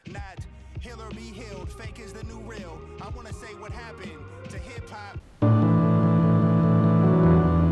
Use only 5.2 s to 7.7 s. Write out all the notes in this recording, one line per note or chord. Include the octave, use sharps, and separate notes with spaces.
A2 D4
E3
A2
E3
A2
E3
A2
E3
F#3
E2
E2